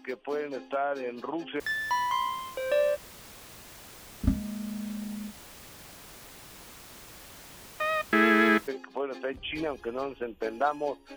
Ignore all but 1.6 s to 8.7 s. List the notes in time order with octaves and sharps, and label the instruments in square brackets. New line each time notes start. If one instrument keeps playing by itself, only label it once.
[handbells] A6
B5
C6
C5
D5
[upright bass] G#3 A#3
[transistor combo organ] D#5
A3 E4 G#4